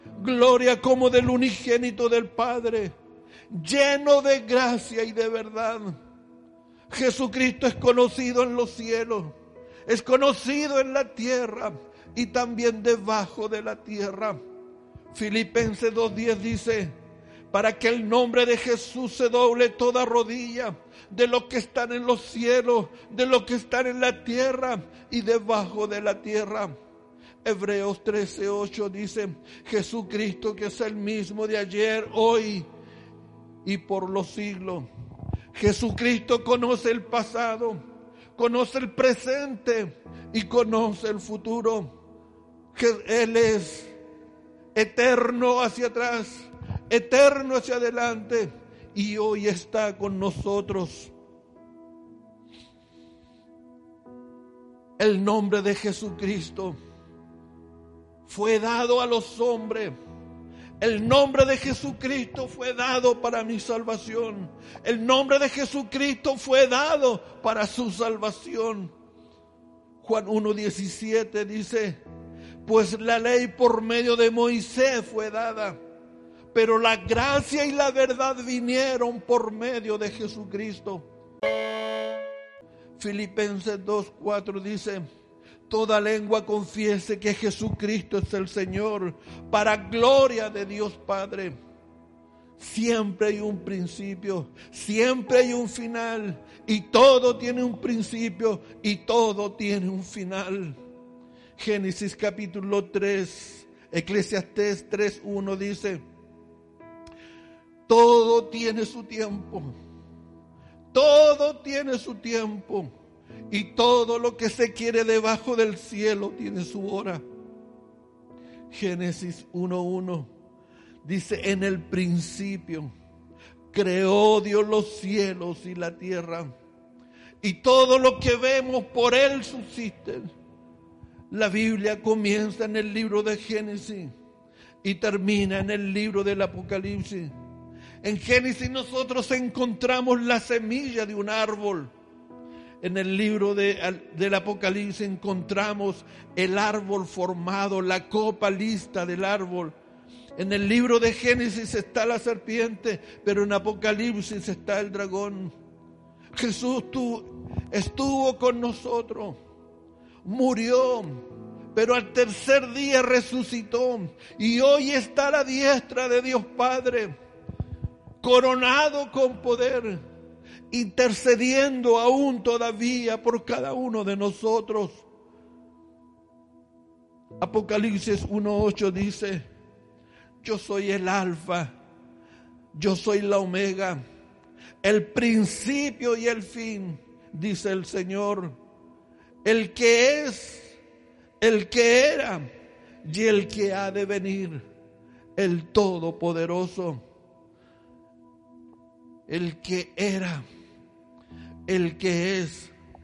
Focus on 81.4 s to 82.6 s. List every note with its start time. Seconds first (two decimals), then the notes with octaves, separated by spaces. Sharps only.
81.43 A3 C#5 C7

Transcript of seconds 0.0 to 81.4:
gloria como del unigénito del Padre, lleno de gracia y de verdad. Jesucristo es conocido en los cielos es conocido en la tierra y también debajo de la tierra. Filipenses 2.10 dice, para que el nombre de Jesús se doble toda rodilla de los que están en los cielos, de los que están en la tierra y debajo de la tierra. Hebreos 13:8 dice, Jesucristo que es el mismo de ayer, hoy y por los siglos. Jesucristo conoce el pasado conoce el presente y conoce el futuro. Que Él es eterno hacia atrás, eterno hacia adelante y hoy está con nosotros. El nombre de Jesucristo fue dado a los hombres el nombre de Jesucristo fue dado para mi salvación. El nombre de Jesucristo fue dado para su salvación. Juan 1.17 dice, pues la ley por medio de Moisés fue dada, pero la gracia y la verdad vinieron por medio de Jesucristo.